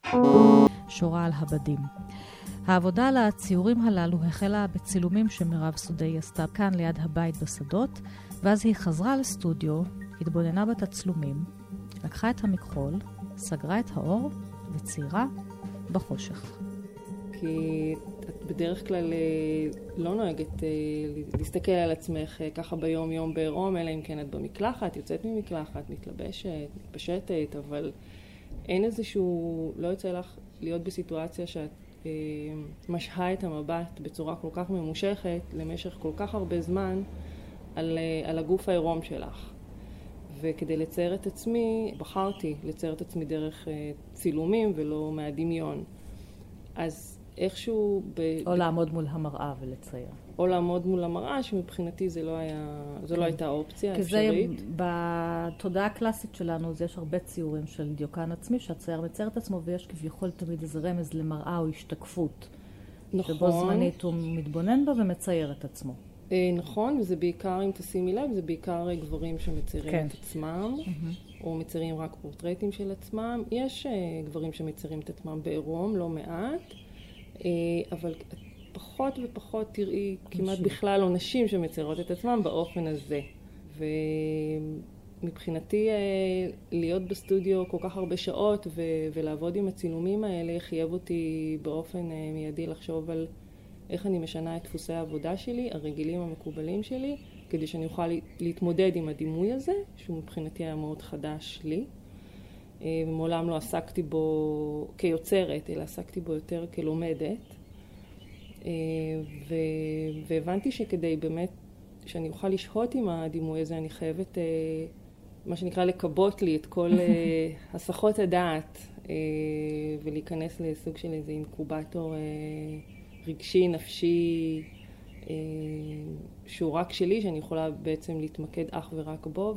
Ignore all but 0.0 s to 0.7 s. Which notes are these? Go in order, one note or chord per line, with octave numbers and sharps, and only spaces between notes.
B3
C#3
A3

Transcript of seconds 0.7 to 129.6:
שורה על הבדים. העבודה על הציורים הללו החלה בצילומים שמירב סודאי עשתה כאן ליד הבית בשדות, ואז היא חזרה לסטודיו התבוננה בתצלומים, לקחה את המכחול, סגרה את האור וציירה בחושך. כי את בדרך כלל אה, לא נוהגת אה, להסתכל על עצמך אה, ככה ביום-יום בעירום, אלא אם כן את במקלחת, יוצאת ממקלחת, מתלבשת, מתפשטת, אבל אין איזשהו, לא יוצא לך להיות בסיטואציה שאת משהה את המבט בצורה כל כך ממושכת למשך כל כך הרבה זמן על, על הגוף העירום שלך. וכדי לצייר את עצמי, בחרתי לצייר את עצמי דרך אה, צילומים ולא מהדמיון. אז איכשהו... ב... או לעמוד מול המראה ולצייר. או לעמוד מול המראה, שמבחינתי זה לא היה, זו לא כן. לא הייתה אופציה אפשרית. כי זה, בתודעה הקלאסית שלנו, אז יש הרבה ציורים של דיוקן עצמי, שהצייר מצייר את עצמו, ויש כביכול תמיד איזה רמז למראה או השתקפות. נכון. שבו זמנית הוא מתבונן בה ומצייר את עצמו. אה, נכון, וזה בעיקר, אם תשימי לב, זה בעיקר גברים שמציירים כן. את עצמם, mm-hmm. או מציירים רק פורטרטים של עצמם. יש uh, גברים שמציירים את עצמם בעירום, לא מעט, uh, אבל פחות ופחות תראי נשים. כמעט בכלל לא נשים שמציירות את עצמם באופן הזה. ומבחינתי להיות בסטודיו כל כך הרבה שעות ו- ולעבוד עם הצילומים האלה חייב אותי באופן מיידי לחשוב על... איך אני משנה את דפוסי העבודה שלי, הרגילים המקובלים שלי, כדי שאני אוכל להתמודד עם הדימוי הזה, שהוא מבחינתי היה מאוד חדש לי. אה, ומעולם לא עסקתי בו כיוצרת, אלא עסקתי בו יותר כלומדת. אה, ו... והבנתי שכדי באמת, שאני אוכל לשהות עם הדימוי הזה, אני חייבת, אה, מה שנקרא, לכבות לי את כל הסחות הדעת ולהיכנס לסוג של איזה אינקובטור רגשי, נפשי, אה, שהוא רק שלי, שאני יכולה בעצם להתמקד אך ורק בו